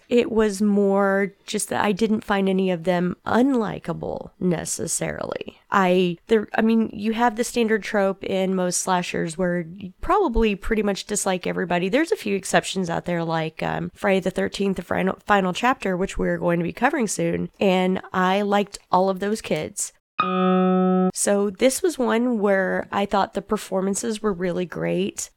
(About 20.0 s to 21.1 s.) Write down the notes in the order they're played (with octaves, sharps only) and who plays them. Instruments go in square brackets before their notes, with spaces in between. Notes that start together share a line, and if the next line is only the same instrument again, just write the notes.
[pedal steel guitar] F#3 D#6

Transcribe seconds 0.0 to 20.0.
It was more just that I didn't find any of them unlikable necessarily. I there I mean, you have the standard trope in most slashers where you probably pretty much dislike everybody. There's a few exceptions out there like um, Friday the 13th, the final, final chapter, which we're going to be covering soon, and I liked all of those kids.